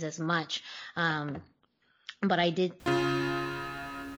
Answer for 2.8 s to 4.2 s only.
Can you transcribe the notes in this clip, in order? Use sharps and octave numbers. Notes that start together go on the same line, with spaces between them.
C#3 F4